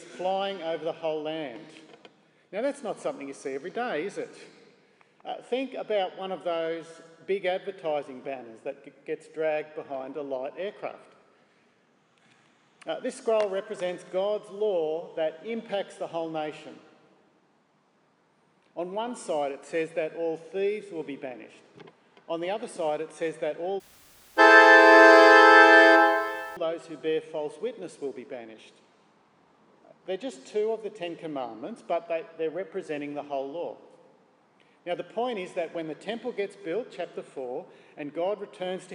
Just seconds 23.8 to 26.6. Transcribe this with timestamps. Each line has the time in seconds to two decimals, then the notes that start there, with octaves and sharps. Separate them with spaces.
24.38 E4 G#4 A4 C5 A5 G6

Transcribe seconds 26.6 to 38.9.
those who bear false witness will be banished. They're just two of the Ten Commandments, but they, they're representing the whole law. Now, the point is that when the temple gets built, chapter 4, and God returns to